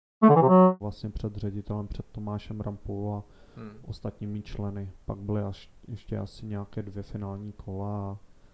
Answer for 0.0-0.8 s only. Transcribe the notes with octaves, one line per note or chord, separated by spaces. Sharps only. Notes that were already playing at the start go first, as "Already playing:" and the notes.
A3
D3
E3
C3
F#3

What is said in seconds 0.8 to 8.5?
vlastně před ředitelem, před Tomášem Rampou a hmm. ostatními členy. Pak byly až, ještě asi nějaké dvě finální kola a